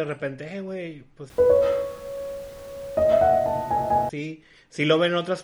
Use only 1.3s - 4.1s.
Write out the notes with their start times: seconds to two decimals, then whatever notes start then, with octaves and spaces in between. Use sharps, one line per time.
1.38 B4
1.50 C#5
2.97 D#5
3.11 E5
3.21 F#5
3.46 A5
3.71 G#5
3.90 G#5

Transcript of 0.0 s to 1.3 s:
repente, eh, güey, pues